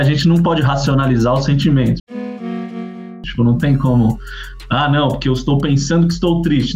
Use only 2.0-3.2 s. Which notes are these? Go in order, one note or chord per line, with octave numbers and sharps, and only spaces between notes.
G#3 B3
F#3 A#3
F#3 A#3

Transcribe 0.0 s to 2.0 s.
A gente não pode racionalizar o sentimento.